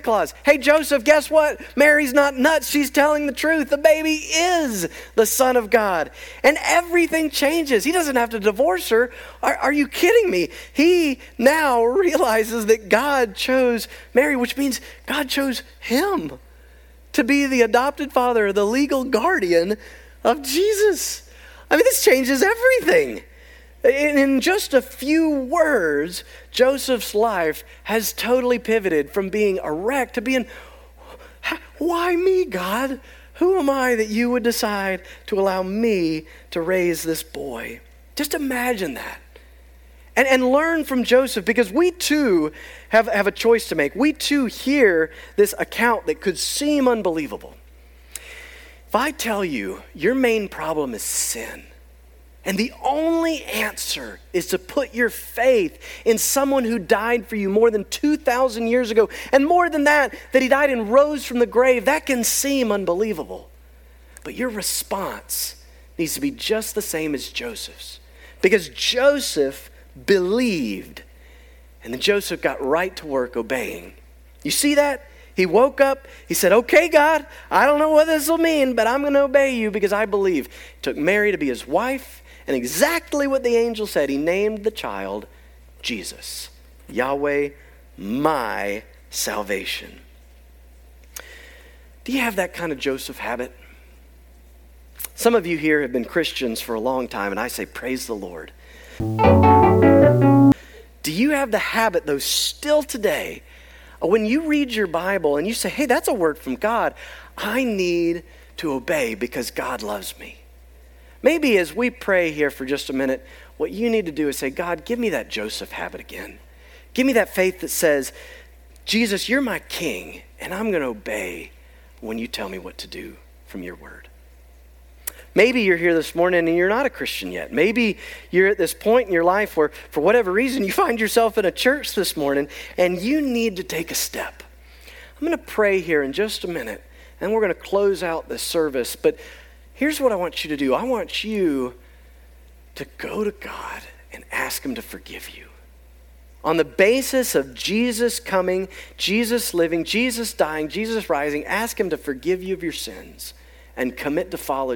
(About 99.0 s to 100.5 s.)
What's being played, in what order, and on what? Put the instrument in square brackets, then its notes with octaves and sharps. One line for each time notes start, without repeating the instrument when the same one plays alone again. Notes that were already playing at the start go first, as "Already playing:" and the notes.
Already playing: [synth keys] A2
A4
F#2 D3 F#3 A3 G4 B4
F#4 A4
G2 F#3 A3 E4 G4
C#4 E4
B2 G3 D4
C#4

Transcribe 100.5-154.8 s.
Do you have the habit, though, still today, Uh, when you read your Bible and you say, hey, that's a word from God, I need to obey because God loves me. Maybe as we pray here for just a minute, what you need to do is say, God, give me that Joseph habit again. Give me that faith that says, Jesus, you're my king, and I'm going to obey when you tell me what to do from your word. Maybe you're here this morning and you're not a Christian yet. Maybe you're at this point in your life where, for whatever reason, you find yourself in a church this morning and you need to take a step. I'm going to pray here in just a minute and we're going to close out this service. But here's what I want you to do I want you to go to God and ask Him to forgive you. On the basis of Jesus coming, Jesus living, Jesus dying, Jesus rising, ask Him to forgive you of your sins and commit to follow